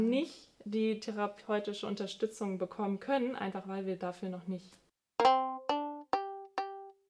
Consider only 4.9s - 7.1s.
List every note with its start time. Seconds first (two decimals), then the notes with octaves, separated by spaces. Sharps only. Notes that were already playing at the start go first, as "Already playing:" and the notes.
5.20 A#3
5.25 C4
5.69 D4
6.13 G4
6.58 G4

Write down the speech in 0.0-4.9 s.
nicht die therapeutische Unterstützung bekommen können, einfach weil wir dafür noch nicht